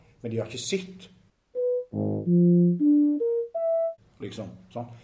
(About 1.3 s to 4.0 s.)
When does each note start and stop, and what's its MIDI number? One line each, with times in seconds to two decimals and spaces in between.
1.56 1.80 71
1.93 2.19 32
2.27 2.72 53
2.81 3.17 62
3.20 3.43 70
3.56 3.87 76